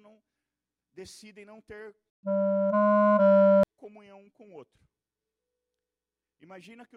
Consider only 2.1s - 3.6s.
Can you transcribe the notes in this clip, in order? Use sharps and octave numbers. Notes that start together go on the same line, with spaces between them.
G3
G#3
G3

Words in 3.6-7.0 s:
comunhão um com o outro. Imagina que